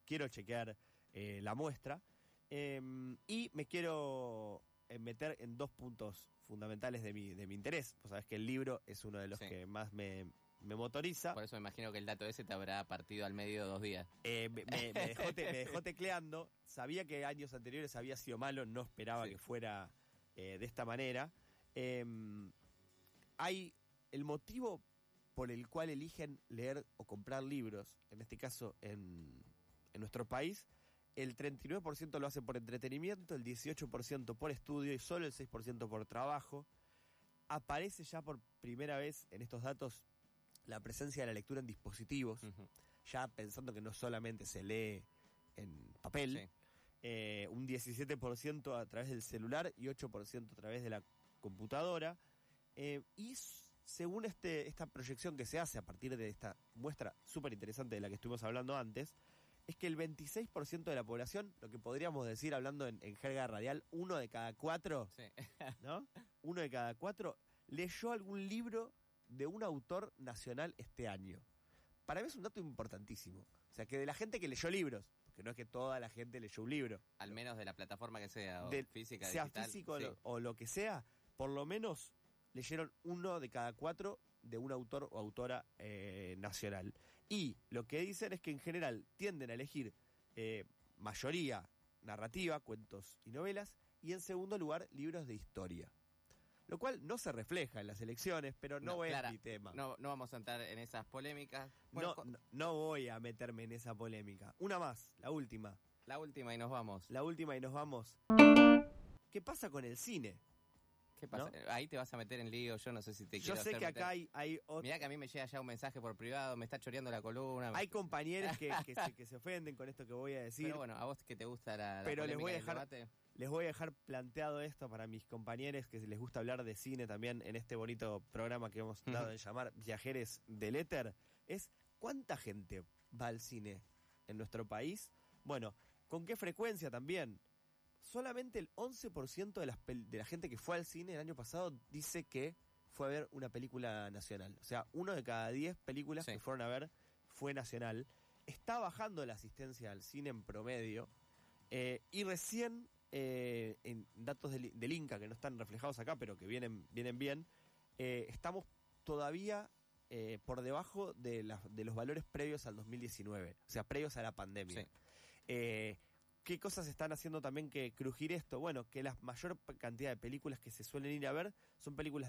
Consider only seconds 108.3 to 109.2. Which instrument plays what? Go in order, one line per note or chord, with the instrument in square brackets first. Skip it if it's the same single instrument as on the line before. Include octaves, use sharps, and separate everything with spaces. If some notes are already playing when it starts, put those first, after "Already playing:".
Already playing: [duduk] A3
[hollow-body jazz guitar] D4
[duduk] A#3 [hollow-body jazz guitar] D4